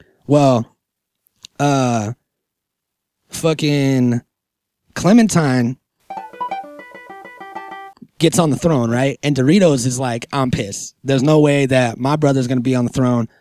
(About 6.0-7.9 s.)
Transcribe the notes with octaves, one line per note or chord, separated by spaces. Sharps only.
G5
B4 A5
B4
B5
B4 G5
D4
B4
B4
G4
B4
G4
G4 A5
G4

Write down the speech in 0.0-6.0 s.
Well, uh, fucking Clementine